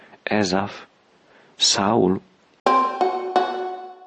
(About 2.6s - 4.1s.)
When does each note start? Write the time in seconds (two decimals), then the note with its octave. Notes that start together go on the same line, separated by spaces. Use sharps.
2.66 C4
3.01 F#4
3.36 F#4